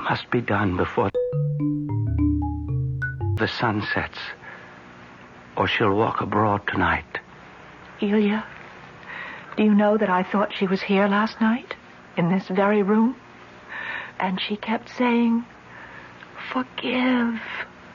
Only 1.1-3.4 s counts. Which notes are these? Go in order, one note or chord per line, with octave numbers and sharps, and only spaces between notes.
B4
D3
D4
A2
D#2
D4
G#5
C3
F#6
G2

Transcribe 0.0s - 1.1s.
must be done before